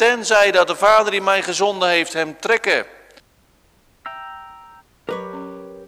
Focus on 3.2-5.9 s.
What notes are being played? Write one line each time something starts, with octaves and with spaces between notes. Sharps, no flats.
E5 G5 A#5 E6
F#3 G4 A#4 B4 C#5 D6
F#3 C#4